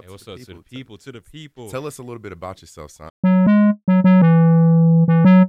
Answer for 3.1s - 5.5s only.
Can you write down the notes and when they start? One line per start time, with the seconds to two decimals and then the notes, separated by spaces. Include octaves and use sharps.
3.24 F#3
3.46 G#3
3.88 F#3
4.04 F#3
4.21 E3
5.08 E3
5.25 F#3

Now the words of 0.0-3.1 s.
Hey, to what's the up to people. the people? To the people. Tell us a little bit about yourself, son.